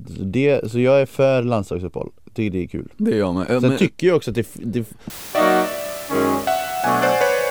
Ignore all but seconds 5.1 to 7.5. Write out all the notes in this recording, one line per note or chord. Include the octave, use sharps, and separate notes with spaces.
F#3 A#3 D#4 F#4 D5 E5
F#2 D#3 G#3 C#4
E5 F#5
B2 F#3 A3 D4 F#4 F#5 G#5
C5 D5
B4 C#5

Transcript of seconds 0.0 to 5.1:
Så det, Så jag är för landslagsuppehåll, tycker det är kul. Det är jag med. Sen men- tycker jag också att det, det